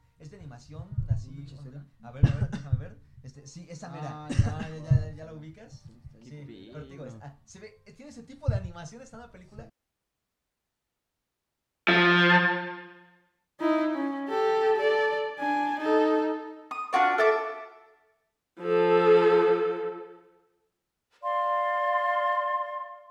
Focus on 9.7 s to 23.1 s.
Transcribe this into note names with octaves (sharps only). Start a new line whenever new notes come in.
F3
D#4 E4
C#4
G4 A4
A4 D5
D4 G#5
D#4 A4
D#6
D4 F4 F#4 D5
A4 E5 A5 D6
F3 A4
D5 F5 C6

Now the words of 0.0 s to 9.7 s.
Es de animación, así. A ver, a ver, déjame ver. Este, sí, esa mera. Ah, Ah, ya, ya, ya la ubicas. Sí, pero te digo, es- ah, se ve, tiene ese tipo de animación esta nueva película.